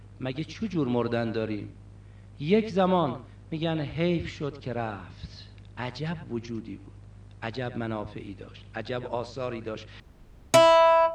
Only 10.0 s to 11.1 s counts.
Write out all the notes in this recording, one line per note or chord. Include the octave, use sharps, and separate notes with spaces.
E4